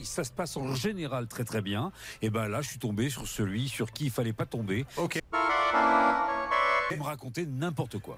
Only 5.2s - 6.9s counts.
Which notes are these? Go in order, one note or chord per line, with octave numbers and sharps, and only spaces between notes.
E4 F4 A4 A#4 C#6 F6
D5 E5 F#5 C6 D6
A#3 C#4 D4 E4 A#4 B4
C#5
B4 C#5 D5 E5 C6 C#6